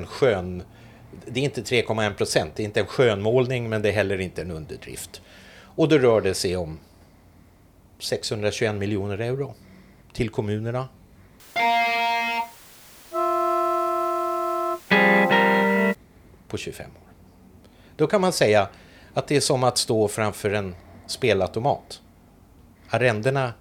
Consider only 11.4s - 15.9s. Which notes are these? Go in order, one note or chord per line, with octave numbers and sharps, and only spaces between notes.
F5 A#5
F4 E5
F3 G3 C4 G#4
G3 A#4
A3